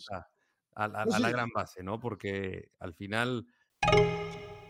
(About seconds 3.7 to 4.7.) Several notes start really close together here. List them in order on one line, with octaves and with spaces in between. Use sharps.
G#5 D#5 G#4 C6